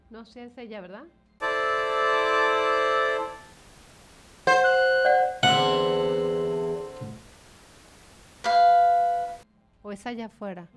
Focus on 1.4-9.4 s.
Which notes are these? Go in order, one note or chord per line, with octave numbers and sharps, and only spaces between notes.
E4 A4 C5 D5 A5 D6
C5 F#5
F#6
D5 F#5
E2 D3 C4 E4 F#5
B4 F5